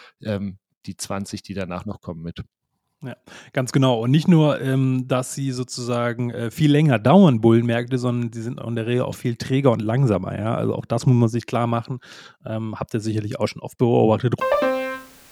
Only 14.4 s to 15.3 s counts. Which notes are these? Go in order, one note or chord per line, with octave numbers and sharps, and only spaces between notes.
C5
D5
C4